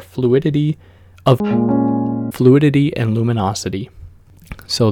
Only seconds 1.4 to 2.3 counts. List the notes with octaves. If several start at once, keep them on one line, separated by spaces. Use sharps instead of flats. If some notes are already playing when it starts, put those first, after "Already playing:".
Already playing: G#3
A#2
C#4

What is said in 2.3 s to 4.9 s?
fluidity and luminosity. So,